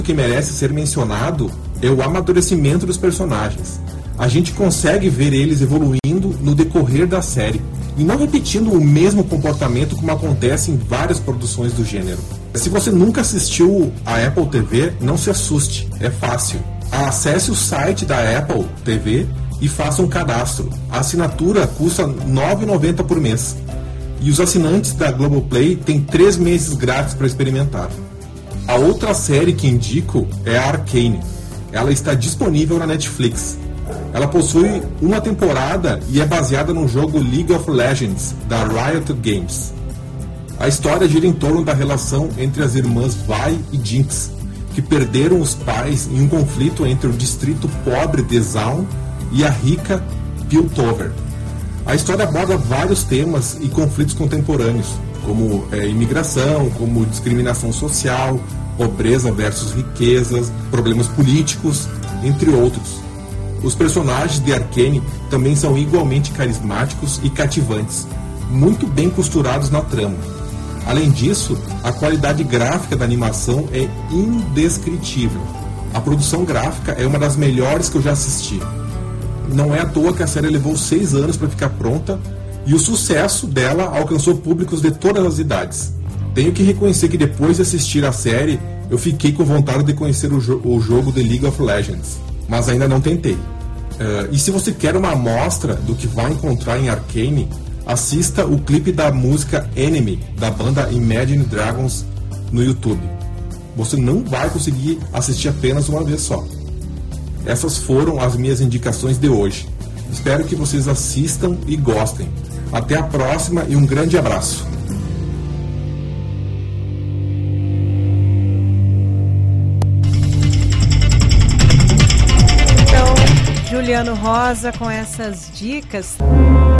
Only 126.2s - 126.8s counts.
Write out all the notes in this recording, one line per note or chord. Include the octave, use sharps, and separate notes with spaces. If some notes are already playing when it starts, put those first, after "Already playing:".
Already playing: D2 C#3
C4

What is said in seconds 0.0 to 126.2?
que merece ser mencionado é o amadurecimento dos personagens. A gente consegue ver eles evoluindo no decorrer da série e não repetindo o mesmo comportamento como acontece em várias produções do gênero. Se você nunca assistiu a Apple TV, não se assuste, é fácil. Acesse o site da Apple TV e faça um cadastro. A assinatura custa R$ 9,90 por mês. E os assinantes da Globoplay têm três meses grátis para experimentar. A outra série que indico é a Arcane. ela está disponível na Netflix. Ela possui uma temporada e é baseada no jogo League of Legends da Riot Games. A história gira em torno da relação entre as irmãs Vi e Jinx, que perderam os pais em um conflito entre o distrito pobre de Zaun e a rica Piltover. A história aborda vários temas e conflitos contemporâneos, como é, imigração, como discriminação social, pobreza versus riquezas, problemas políticos, entre outros. Os personagens de Arkane também são igualmente carismáticos e cativantes, muito bem costurados na trama. Além disso, a qualidade gráfica da animação é indescritível. A produção gráfica é uma das melhores que eu já assisti. Não é à toa que a série levou seis anos para ficar pronta e o sucesso dela alcançou públicos de todas as idades. Tenho que reconhecer que depois de assistir a série, eu fiquei com vontade de conhecer o, jo o jogo The League of Legends, mas ainda não tentei. Uh, e se você quer uma amostra do que vai encontrar em Arcane, assista o clipe da música Enemy da banda Imagine Dragons no YouTube. Você não vai conseguir assistir apenas uma vez só. Essas foram as minhas indicações de hoje. Espero que vocês assistam e gostem. Até a próxima e um grande abraço. Então, Juliano Rosa com essas dicas,